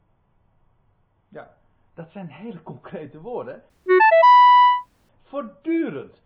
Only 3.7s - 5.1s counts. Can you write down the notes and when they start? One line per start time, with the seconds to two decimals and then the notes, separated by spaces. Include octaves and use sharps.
3.88 F#4
4.00 A5
4.11 E5
4.23 B5